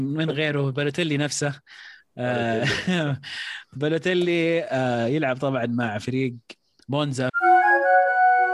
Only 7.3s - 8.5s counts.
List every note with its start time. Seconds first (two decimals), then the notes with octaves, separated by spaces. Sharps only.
7.35 F6
7.40 F4 F#5 F#6
7.53 F#6
7.61 G#5 G#6
7.72 C#5
7.83 F#5 F#6
8.00 G#6
8.05 B4 F#5 F#6
8.38 F#4